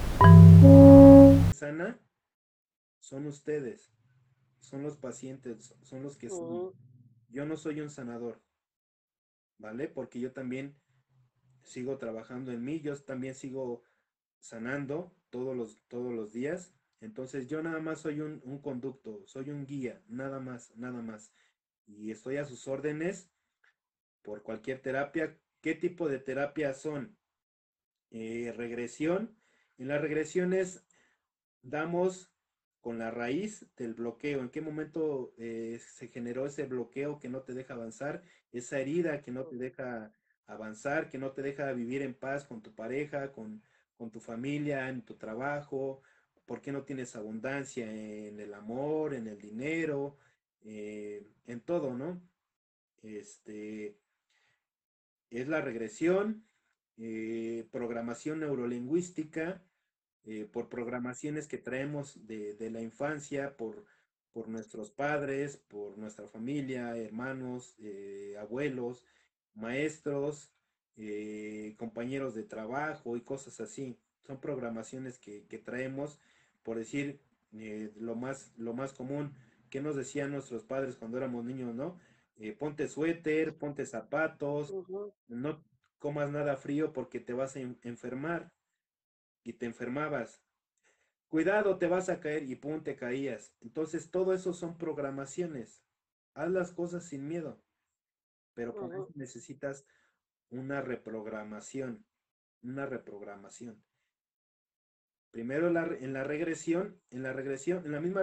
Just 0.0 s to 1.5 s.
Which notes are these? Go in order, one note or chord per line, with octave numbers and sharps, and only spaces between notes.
G2 E3
C#4